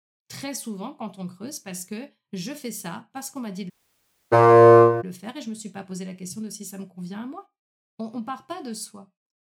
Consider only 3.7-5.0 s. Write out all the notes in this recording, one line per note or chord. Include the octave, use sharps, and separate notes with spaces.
A#2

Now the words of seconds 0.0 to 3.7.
très souvent quand on creuse parce que je fais ça parce qu'on m'a dit de